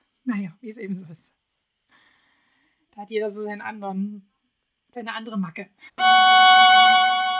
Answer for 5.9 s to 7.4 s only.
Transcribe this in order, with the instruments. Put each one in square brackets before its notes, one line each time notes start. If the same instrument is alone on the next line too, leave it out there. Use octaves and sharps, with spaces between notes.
[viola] F#5 C#6